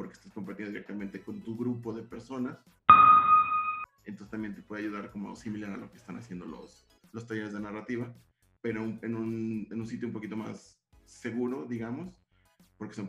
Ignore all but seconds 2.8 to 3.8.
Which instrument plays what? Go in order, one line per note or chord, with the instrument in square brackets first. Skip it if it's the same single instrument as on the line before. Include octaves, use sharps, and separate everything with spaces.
[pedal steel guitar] D#6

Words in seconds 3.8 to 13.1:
Entonces también te puede ayudar como similar a lo que están haciendo los, los talleres de narrativa, pero en un, en un sitio un poquito más seguro, digamos, porque son